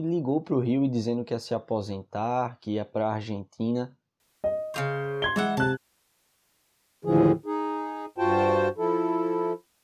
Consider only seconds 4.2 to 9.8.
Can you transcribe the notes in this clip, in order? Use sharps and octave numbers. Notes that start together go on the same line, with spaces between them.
D#5
C#3 F#3 C5
C6 G#6 G7
E3 G#3 E5 F#5
C3 A5 F#6
D#2 A2 D3 E3 F3 G#4
D#4 G#4
G2 F4 F#4 C5 G5 A5
F3 E4 A4